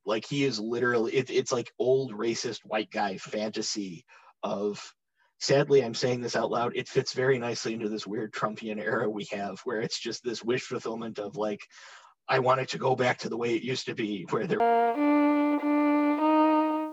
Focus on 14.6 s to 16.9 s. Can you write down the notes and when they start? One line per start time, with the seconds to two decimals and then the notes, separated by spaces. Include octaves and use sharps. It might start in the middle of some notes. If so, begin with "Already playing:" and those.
Already playing: A#3
14.98 D4
15.61 D4
16.21 D#4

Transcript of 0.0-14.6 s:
Like he is literally it, it's like old racist white guy fantasy of sadly I'm saying this out loud. It fits very nicely into this weird Trumpian era we have where it's just this wish fulfillment of like I want it to go back to the way it used to be, where there